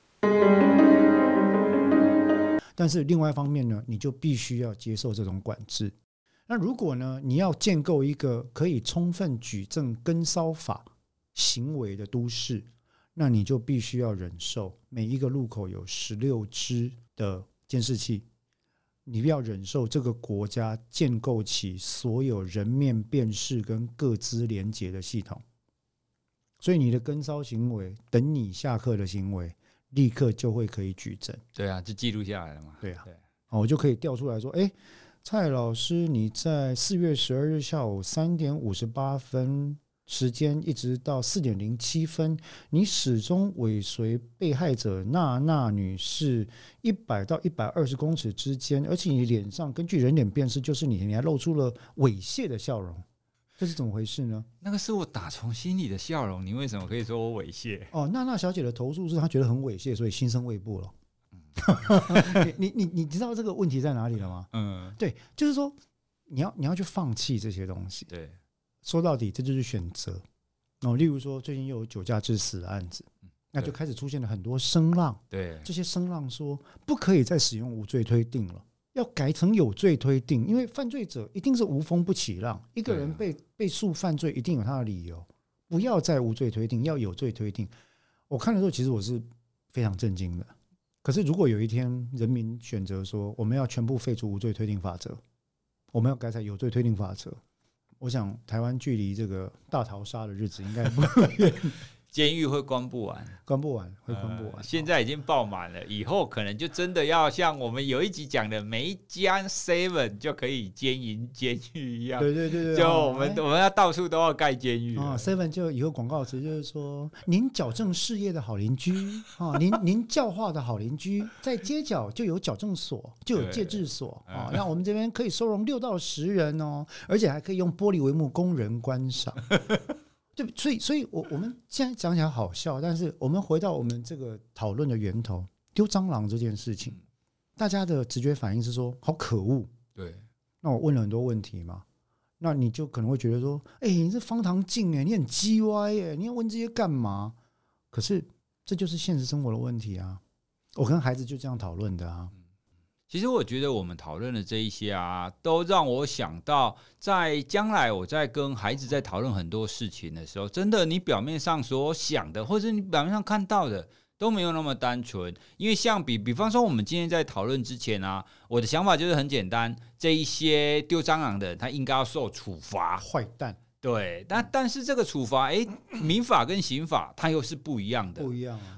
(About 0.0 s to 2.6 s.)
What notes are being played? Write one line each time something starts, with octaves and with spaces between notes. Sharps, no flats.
G#3
G3
C#4
D#4
C4
G3
G#3
C#4
D#4
D#4